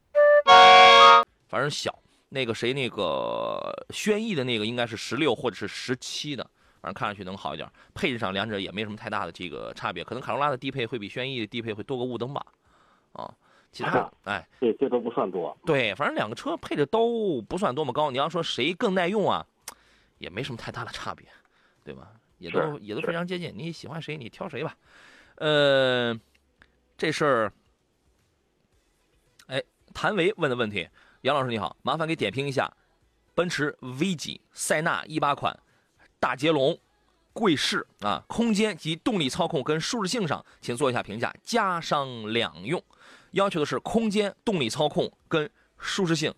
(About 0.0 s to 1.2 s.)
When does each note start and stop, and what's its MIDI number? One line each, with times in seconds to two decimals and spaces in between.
0.15 0.39 74
0.48 1.18 58
0.48 1.18 70
0.48 1.18 73
0.48 0.88 78
1.00 1.19 87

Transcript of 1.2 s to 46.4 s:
反正小。那个谁那个轩逸的那个应该是十六或者是十七的，反正看上去能好一点。配置上两者也没什么太大的这个差别，可能卡罗拉的低配会比轩逸的低配会多个雾灯吧，啊，其他哎这这都不算多。对，反正两个车配置都不算多么高。你要说谁更耐用啊，也没什么太大的差别，对吧？也都也都非常接近。你喜欢谁，你挑谁吧。呃，这事儿，哎，谭维问的问题，杨老师你好，麻烦给点评一下 奔驰 V 级、塞纳一八款、大捷龙、贵士啊，空间及动力操控跟舒适性上，请做一下评价，加商两用。要求的是空间、动力操控跟舒适性。